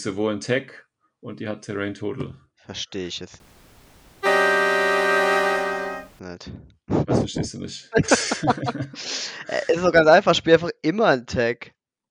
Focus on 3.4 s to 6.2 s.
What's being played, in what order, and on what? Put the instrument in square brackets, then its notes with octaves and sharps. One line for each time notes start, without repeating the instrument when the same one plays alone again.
[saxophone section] F#3 C4 C#4 G4 D5 D#5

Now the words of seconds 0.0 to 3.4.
sowohl ein Tag und die hat Terrain Total. verstehe ich jetzt